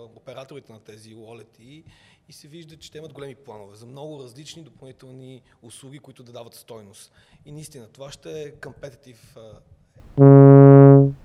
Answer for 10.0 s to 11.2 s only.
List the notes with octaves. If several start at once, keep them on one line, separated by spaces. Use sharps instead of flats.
C#3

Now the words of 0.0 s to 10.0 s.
операторите на тези уолети и се вижда, че те имат големи планове за много различни допълнителни услуги, които да дават стойност. И наистина, това ще е компетитив